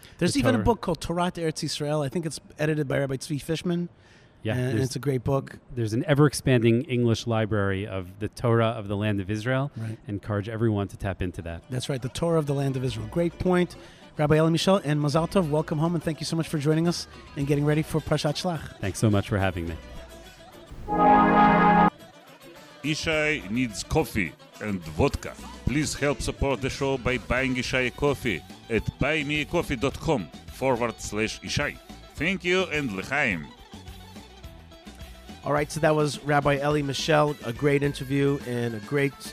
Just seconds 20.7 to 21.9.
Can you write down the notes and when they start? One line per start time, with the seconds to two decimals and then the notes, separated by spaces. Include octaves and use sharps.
20.87 F2 D#3 G#3 G#4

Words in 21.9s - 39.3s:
Yishai needs coffee and vodka. Please help support the show by buying Yishai coffee at buymeacoffee.com forward slash Yishai. Thank you and l'chaim. All right, so that was Rabbi Elie Mischel, a great interview and a great